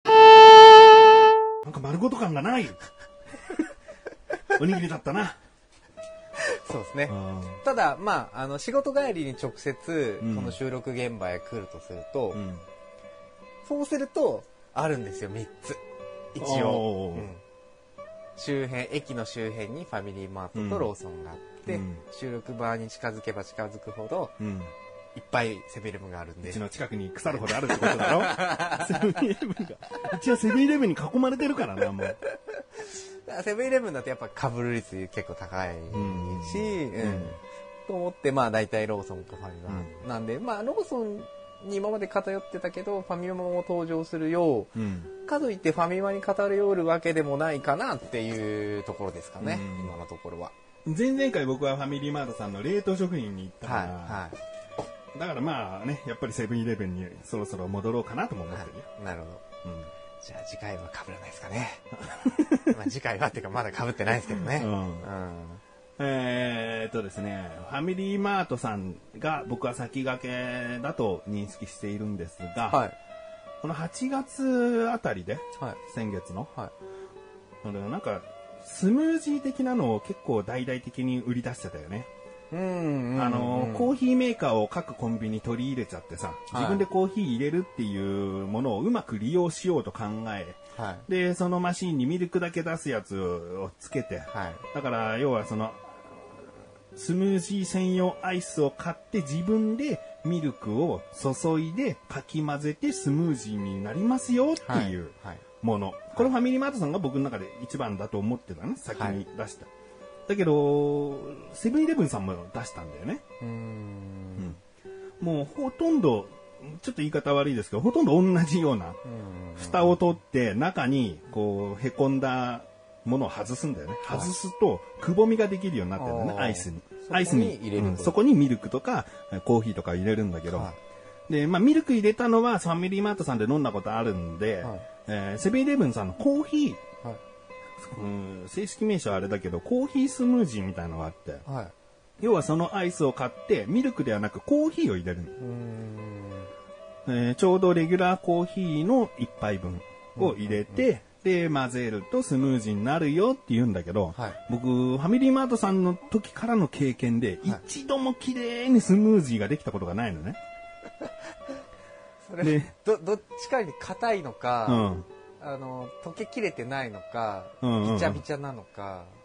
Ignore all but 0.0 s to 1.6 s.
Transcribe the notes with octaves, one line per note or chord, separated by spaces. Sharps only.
A4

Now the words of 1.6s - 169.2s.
なんか丸ごと感がない。おにぎりだったな。そうですね。うんただ、まあ、あの、仕事帰りに直接、うんこの収録現場へ来るとすると、うん そうすると、あるんですよ、3つ。一応。うん周辺、駅の周辺にファミリーマートとローソンがあって、うん収録場に近づけば近づくほど、うん。いっぱいセブンイレブンがあるんでうち。の近くに腐るほどあるってことだろ？セブンイレブンが。うちはセブンイレブンに囲まれてるからな、もう。セブンイレブンだとやっぱ被る率結構高いし、うん。と思って、まあ大体ローソンかファミマ。なんで、まあローソンに今まで偏ってたけど、ファミマも登場するよう、うん。かといってファミマに偏るわけでもないかなっていうところですかね、うん今のところは。前々回僕はファミリーマートさんの冷凍食品に行ったから、はい、はい。だからまあね、やっぱりセブンイレブンにそろそろ戻ろうかなとも思ってるよ。なるほど。うんじゃあ次回は被らないですかね。まあ次回はっていうかまだ被ってないですけどね。うんうんえーっとですね、ファミリーマートさんが僕は先駆けだと認識しているんですが、はい。この8月あたりで、はい。先月の、はい。なんか、スムージー的なのを結構大々的に売り出してたよね。うん。あの、うんコーヒーメーカーを各コンビニ取り入れちゃってさ、自分でコーヒー入れるっていうものをうまく利用しようと考え、はい。で、そのマシーンにミルクだけ出すやつをつけて、はい。だから、要はその、スムージー専用アイスを買って自分でミルクを注いでかき混ぜてスムージーになりますよっていうはい。もの。これファミリーマートさんが僕の中で一番だと思ってたね。先に出した。だけど、セブンイレブンさんも出したんだよね。うーん。もうほとんど、ちょっと言い方悪いですけど、ほとんど同じような、うん。蓋を取って中にこう、へこんだものを外すんだよね。はい外すと、くぼみができるようになってるんだよね、アイスにそ。こにアイスに入れるとうんそこにミルクとか、コーヒーとか入れるんだけど、はで、まあ、ミルク入れたのはファミリーマートさんで飲んだことあるんで、はいえーセブンイレブンさんのコーヒー、はい。うん正式名称はあれだけど、コーヒースムージーみたいのがあって、はい。要はそのアイスを買って、ミルクではなくコーヒーを入れる。えーちょうどレギュラーコーヒーの一杯分を入れて、で、混ぜるとスムージーになるよって言うんだけど、はい僕、ファミリーマートさんの時からの経験で、はい一度も綺麗にスムージーができたことがないのね。それ、ねど、どっちかに硬いのうか、ん。あの、溶けきれてないのか、うんうんうんびちゃびちゃなのか、